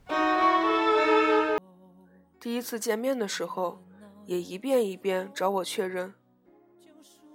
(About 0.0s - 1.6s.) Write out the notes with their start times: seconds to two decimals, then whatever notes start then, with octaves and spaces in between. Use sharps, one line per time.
0.10 D#4 F#4
0.38 E4
0.67 A4
0.94 D#4